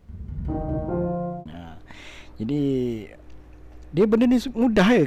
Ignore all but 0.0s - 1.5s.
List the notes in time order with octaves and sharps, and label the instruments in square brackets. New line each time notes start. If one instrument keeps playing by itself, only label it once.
[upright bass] F#2
B2
D#3
E3
C#3
[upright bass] D3 [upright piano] D#3 D#4
[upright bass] B2
C3
[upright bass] A#2 [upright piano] D#3 D#4
[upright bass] A2
[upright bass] D3 [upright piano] F3 F4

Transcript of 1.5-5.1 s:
Ha, jadi dia benda ni mudah je.